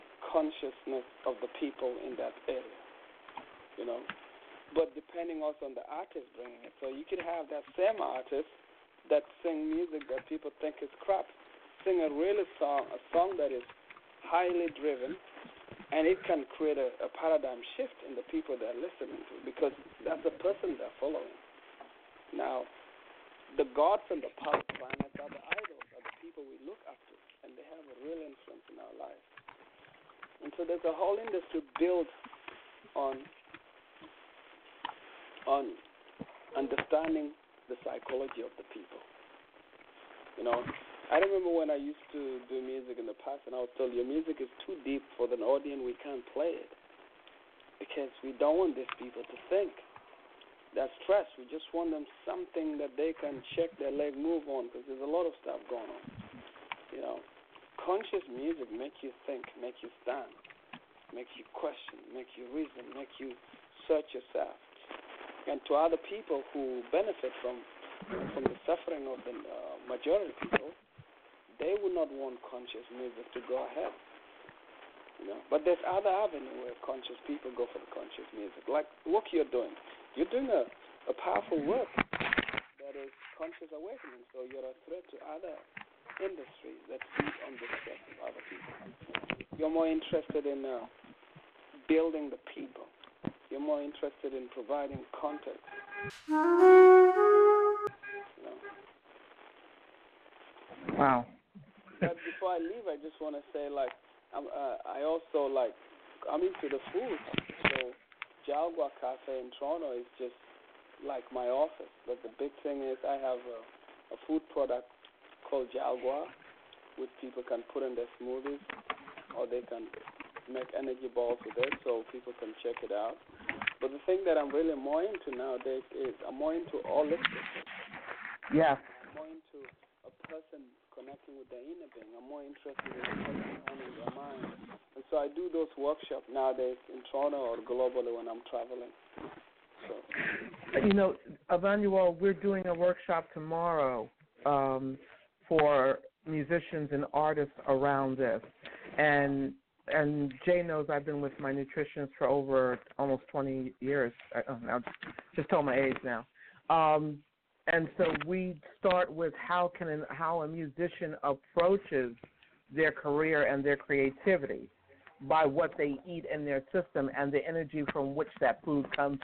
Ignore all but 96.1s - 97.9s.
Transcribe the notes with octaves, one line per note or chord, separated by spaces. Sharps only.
D#4
F4
F#4
G#4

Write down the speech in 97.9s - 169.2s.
You know. Wow. but before I leave, I just want to say, like, I'm, uh, I also like I'm into the food. So Jalgua Cafe in Toronto is just like my office. But the big thing is I have a, a food product called Jalgua, which people can put in their smoothies, or they can make energy balls with it, so people can check it out. But the thing that I'm really more into nowadays is I'm more into holistic. Yeah. I'm more into a person connecting with their inner being. I'm more interested in understanding their mind. And so I do those workshops nowadays in Toronto or globally when I'm traveling. So. You know, Emmanuel, we're doing a workshop tomorrow um, for musicians and artists around this, and and Jay knows I've been with my nutritionist for over almost 20 years. I, oh, now, just told my age now. Um, and so we start with how can an, how a musician approaches their career and their creativity by what they eat in their system and the energy from which that food comes